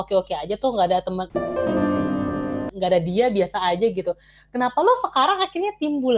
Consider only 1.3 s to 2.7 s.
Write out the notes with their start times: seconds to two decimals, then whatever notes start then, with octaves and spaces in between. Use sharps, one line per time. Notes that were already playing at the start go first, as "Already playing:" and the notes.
1.35 F3 D5
1.56 C5
1.66 G2 D#4
1.77 D4
1.96 G#1
2.28 G#1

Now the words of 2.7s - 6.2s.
nggak ada dia biasa aja gitu. Kenapa lu sekarang akhirnya timbul